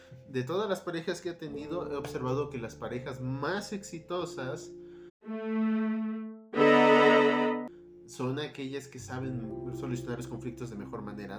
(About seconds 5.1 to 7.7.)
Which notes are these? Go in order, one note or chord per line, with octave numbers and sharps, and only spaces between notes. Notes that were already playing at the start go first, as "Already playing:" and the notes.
A3
D3 B3 A4 D#5 A#5 B5